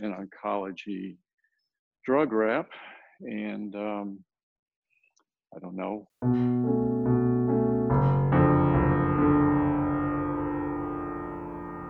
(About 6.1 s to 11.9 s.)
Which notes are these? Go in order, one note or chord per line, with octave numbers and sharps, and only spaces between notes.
B2
A3 C#4
B2
A3 C#4
F#1
F2 D3
F#1
D3